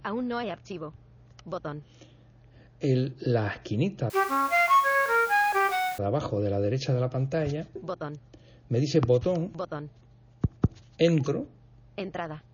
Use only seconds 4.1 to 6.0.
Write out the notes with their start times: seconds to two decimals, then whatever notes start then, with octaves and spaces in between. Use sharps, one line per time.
4.14 G4
4.29 C#4
4.50 F5
4.69 C#6
4.84 C#5
5.08 A#4
5.29 G#5
5.54 G4
5.71 F#5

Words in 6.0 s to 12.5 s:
de abajo de la derecha de la pantalla Botón. me dice botón, Botón. entro, Entrada.